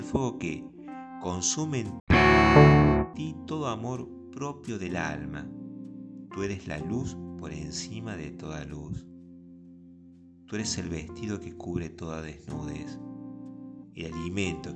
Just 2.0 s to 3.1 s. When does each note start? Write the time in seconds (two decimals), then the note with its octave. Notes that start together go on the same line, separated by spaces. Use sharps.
2.10 D2 A2 E3 F#4
2.56 D3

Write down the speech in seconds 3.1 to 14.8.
ti todo amor propio del alma. Tú eres la luz por encima de toda luz. Tú eres el vestido que cubre toda desnudez, el alimento